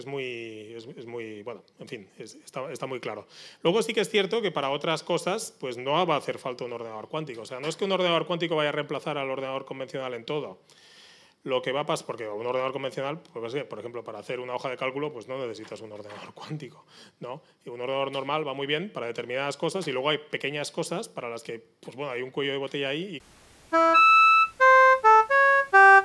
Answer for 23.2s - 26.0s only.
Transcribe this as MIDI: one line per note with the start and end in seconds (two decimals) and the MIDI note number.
23.73 23.93 64
23.94 24.43 88
24.60 24.93 72
25.04 25.20 69
25.30 25.60 73
25.73 25.98 67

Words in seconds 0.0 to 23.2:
es, muy, es, muy, bueno, en fin, está, está, muy claro. Luego sí que es cierto que para otras cosas pues no va a hacer falta un ordenador cuántico. O sea, no es que un ordenador cuántico vaya a reemplazar al ordenador convencional en todo. Lo que va a pasar, porque un ordenador convencional, pues, por ejemplo, para hacer una hoja de cálculo, pues no necesitas un ordenador cuántico. ¿no? Y un ordenador normal va muy bien para determinadas cosas y luego hay pequeñas cosas para las que pues, bueno, hay un cuello de botella ahí y